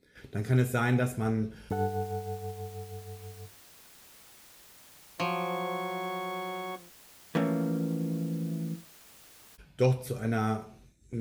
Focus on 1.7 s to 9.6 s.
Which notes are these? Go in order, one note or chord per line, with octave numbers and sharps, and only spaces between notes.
G2 A4 F#5
F3 F#3 C#6
E3 F3 A3 A#3 C#4